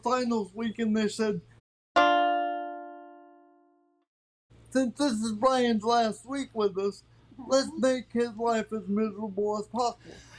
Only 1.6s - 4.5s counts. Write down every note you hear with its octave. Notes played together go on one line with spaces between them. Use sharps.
D4 F4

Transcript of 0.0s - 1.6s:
finals week and they said,